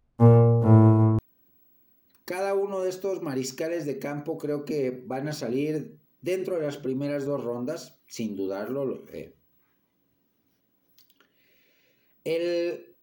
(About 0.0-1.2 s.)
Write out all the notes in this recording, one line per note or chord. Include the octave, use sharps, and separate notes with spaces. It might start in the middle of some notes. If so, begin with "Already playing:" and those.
A#2
A2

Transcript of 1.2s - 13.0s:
cada uno de estos mariscales de campo creo que van a salir dentro de las primeras dos rondas, sin dudarlo. Eh. El